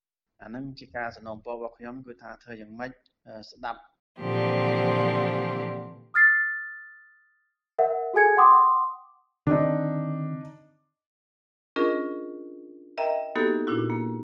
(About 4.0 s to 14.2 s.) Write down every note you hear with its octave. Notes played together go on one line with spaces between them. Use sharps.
A#2 D3 E3 F3 C4 G4
D#6 F6 A6 C7
A#4 E5 F#5
F#4 G#4 A4 G#5 G#6 C#7
F#5 G5 C6 D6 D#6
D3 D#3 C4 D4 D#4
C#4 D4 F4 G#4 A#4 D#5
A#4 D#5 E5 G5 A#5
A#3 B3 D#4 F#4 G4 A4
A#2 D4 E4 F#4
A#3